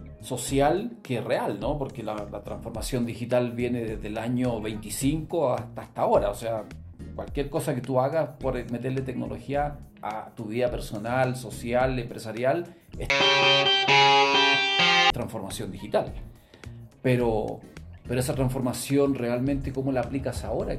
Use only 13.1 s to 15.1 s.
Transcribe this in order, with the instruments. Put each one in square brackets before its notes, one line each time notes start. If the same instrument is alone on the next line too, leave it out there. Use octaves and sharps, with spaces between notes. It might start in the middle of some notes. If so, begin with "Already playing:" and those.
Already playing: [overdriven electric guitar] C#3
[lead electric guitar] G4
G4
G4
[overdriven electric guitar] C#3 [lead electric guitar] G#4
[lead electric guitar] G4
[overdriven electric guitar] F3